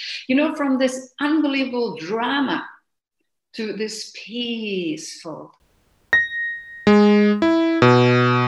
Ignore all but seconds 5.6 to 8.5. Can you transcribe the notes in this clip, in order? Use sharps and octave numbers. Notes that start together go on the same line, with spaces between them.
A#6
G#3
E4
B2